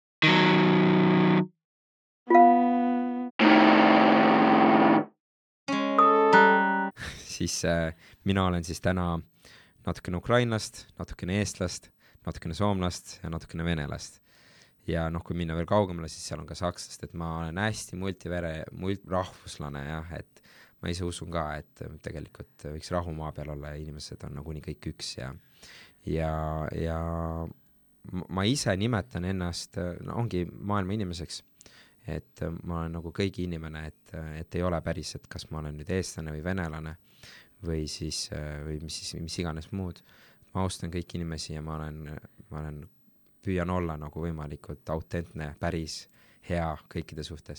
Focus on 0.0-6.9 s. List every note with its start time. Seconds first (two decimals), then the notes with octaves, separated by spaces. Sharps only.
0.23 D#3 F#3
2.30 B3 F4 F5
3.41 A2 D#3
5.68 G#3 C#4
5.99 A4 D#6
6.33 G3 A#5 F#6